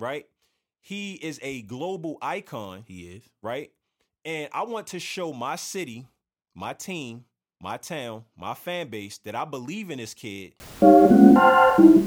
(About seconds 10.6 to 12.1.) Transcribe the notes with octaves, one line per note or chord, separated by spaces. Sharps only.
G3 D#4 G4 C#5 F5
G#3 A#3 B3 C#4 F4 F#5
C5 F#5 G5 A5 C6 F6
G3 D#4 E4